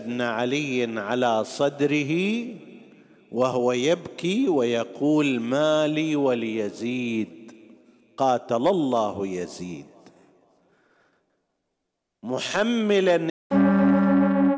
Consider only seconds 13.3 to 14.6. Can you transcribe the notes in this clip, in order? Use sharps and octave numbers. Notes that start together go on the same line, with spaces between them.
G3 C#4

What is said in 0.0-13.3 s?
بن علي على صدره وهو يبكي ويقول مالي وليزيد قاتل الله يزيد محملا